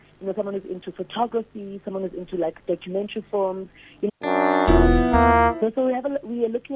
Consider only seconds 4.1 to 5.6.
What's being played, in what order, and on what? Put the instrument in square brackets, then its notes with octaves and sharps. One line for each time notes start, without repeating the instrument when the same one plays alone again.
[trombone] F#2 [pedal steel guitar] D4
[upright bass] E1 [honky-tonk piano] F3 E4 [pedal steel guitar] B3
[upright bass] D#2 D3 [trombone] A#3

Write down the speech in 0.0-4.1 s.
You know, someone who's into photography, someone who's into like documentary films. You